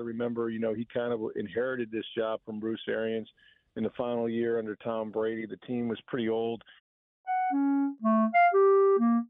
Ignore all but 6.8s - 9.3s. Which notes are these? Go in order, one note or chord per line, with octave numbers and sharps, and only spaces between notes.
F#5
C#4
A3
F5
G4
A#3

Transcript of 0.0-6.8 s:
remember, you know, he kind of inherited this job from Bruce Arians in the final year under Tom Brady. The team was pretty old